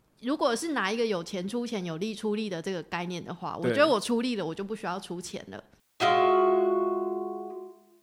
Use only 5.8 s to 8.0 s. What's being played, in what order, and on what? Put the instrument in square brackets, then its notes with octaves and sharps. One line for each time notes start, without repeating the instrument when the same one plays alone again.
[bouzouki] G#3 F4 F#4 E5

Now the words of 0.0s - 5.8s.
如果是拿一个有钱出钱、有力出力的这个概念的话，我觉得我出力了，我就不需要出钱了。